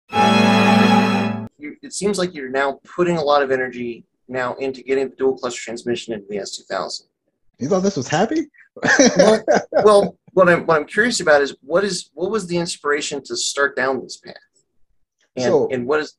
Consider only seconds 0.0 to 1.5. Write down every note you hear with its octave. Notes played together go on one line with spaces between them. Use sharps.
A2 G3 A3 B3 G#5 E6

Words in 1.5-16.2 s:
You, it seems like you're now putting a lot of energy now into getting the dual cluster transmission into the S2000. You thought this was happy? Well, well, what I'm what I'm curious about is what is what was the inspiration to start down this path, and So- and what is